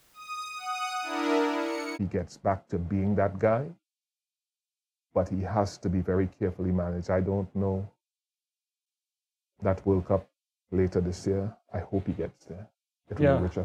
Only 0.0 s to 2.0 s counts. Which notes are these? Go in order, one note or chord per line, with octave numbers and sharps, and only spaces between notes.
D#6
F#5 D#6
D4 E4 A#4
C#7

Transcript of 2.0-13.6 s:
he gets back to being that guy. But he has to be very carefully managed. I don't know that World Cup later this year. I hope he gets there. It will Yeah. be richer